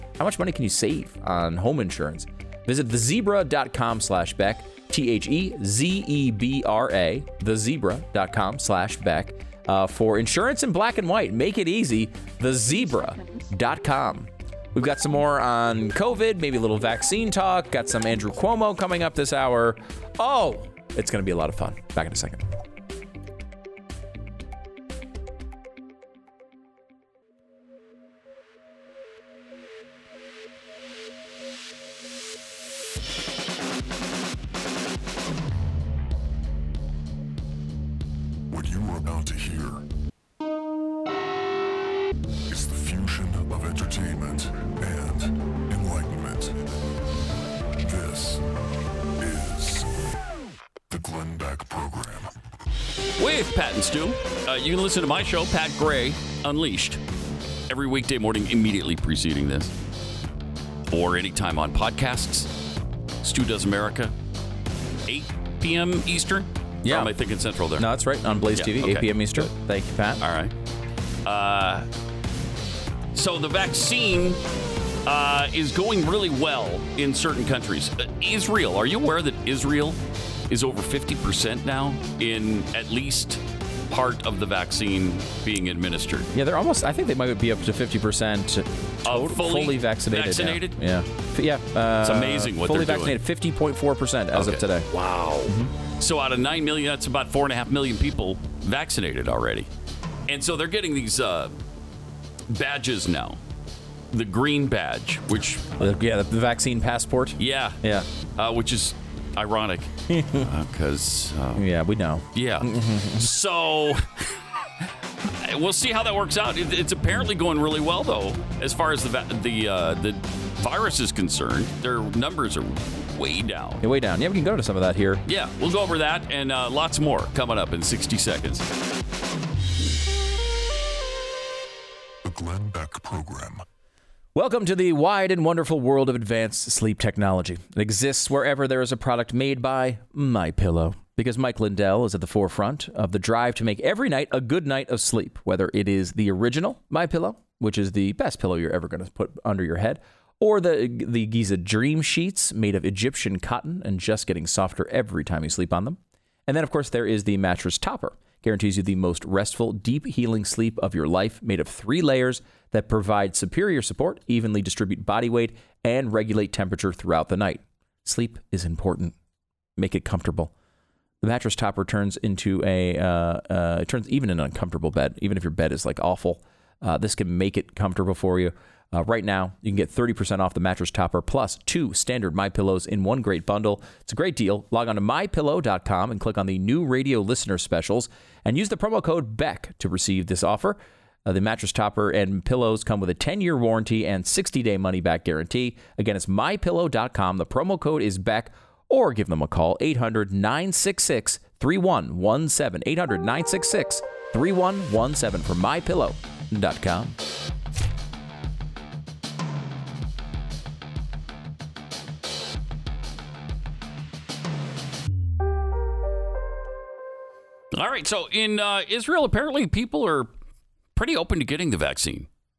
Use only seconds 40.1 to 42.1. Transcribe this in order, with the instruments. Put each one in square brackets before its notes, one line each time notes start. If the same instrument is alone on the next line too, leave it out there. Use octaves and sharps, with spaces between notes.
[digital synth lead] D#4
[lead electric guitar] G4 F#5 [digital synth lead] E6